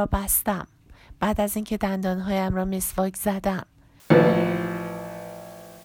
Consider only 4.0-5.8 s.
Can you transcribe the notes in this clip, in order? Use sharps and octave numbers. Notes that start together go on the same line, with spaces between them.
A1 F3 B4